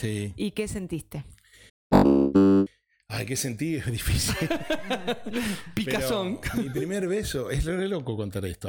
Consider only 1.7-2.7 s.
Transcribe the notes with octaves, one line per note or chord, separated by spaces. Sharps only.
G1
C#2
G2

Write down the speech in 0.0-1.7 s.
Sí. ¿Y qué sentiste?